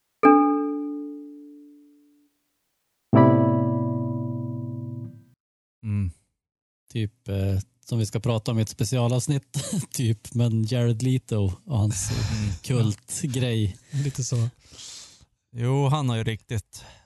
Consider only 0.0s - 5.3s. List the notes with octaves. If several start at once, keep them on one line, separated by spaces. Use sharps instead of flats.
D4 A4
A2 C3 B3 E4 D5 B5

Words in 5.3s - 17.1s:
mm. Typ eh, som vi ska prata om i ett specialavsnitt. typ, men Jared Leto och hans Mm. kultgrej. Lite så. Jo, han har ju riktigt...